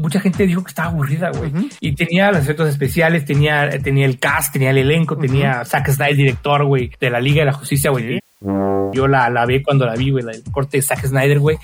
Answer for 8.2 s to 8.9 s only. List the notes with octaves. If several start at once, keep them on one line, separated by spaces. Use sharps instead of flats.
G2